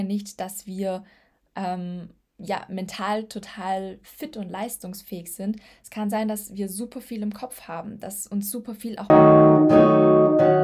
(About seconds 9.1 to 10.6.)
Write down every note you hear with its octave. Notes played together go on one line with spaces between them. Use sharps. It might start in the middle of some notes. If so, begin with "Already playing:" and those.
Already playing: D#3 F#3 A3 D#4 F#4
D#3 F#3 A3 D#4 F#4
D#3 F#3 C#4 F#4